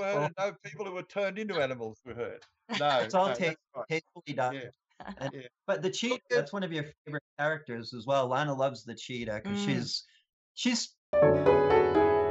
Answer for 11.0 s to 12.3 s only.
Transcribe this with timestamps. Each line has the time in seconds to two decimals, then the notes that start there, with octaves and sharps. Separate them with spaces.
11.13 D5
11.22 F#2 D3 F#3 A4 C#5
11.46 G#4 B4
11.70 F#4 A4
11.94 E4 G#4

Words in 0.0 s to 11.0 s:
hurt, and no people who were turned into animals were hurt. No, It's all no, ta- right. tastefully done. Yeah. And- Yeah. But the cheetah, that's one of your favorite characters as well. Lana loves the cheetah because Mm. she's she's